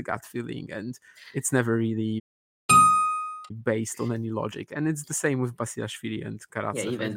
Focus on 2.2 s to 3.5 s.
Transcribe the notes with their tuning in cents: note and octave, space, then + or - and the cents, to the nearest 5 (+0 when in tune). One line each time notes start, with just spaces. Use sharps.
D#6 +5